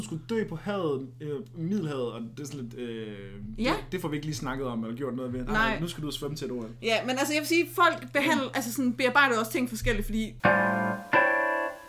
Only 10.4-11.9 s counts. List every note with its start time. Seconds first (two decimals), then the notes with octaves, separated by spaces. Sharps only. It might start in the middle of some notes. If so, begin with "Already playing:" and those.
10.45 A2 G3 D4 F4 C5 G#5
11.13 D4 E4 C5 C#5 G5